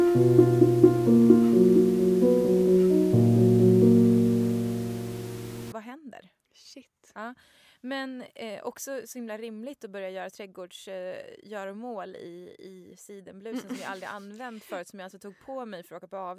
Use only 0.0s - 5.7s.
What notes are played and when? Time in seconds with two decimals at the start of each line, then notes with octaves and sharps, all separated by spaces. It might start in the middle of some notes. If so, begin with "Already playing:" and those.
Already playing: F4
0.15 B2
0.38 F4
0.61 F4
0.83 F4
1.07 A#3
1.30 F4
1.53 F#3
1.76 F4
1.99 F#3
2.21 B3
2.44 F#3
2.67 F#3
2.90 D#4
3.13 A#2
3.36 F#3
3.59 F#3
3.82 A#3